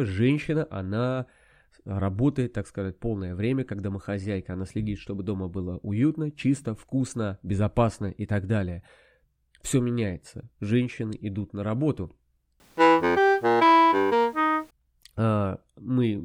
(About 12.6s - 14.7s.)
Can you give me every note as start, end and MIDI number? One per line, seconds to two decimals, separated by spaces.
12.79 12.95 52
13.01 13.16 41
13.17 13.34 67
13.43 13.59 46
13.61 13.92 64
13.93 14.11 43
14.11 14.26 58
14.35 14.57 63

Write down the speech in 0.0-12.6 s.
женщина, она работает, так сказать, полное время, как домохозяйка. Она следит, чтобы дома было уютно, чисто, вкусно, безопасно и так далее. Все меняется. Женщины идут на работу.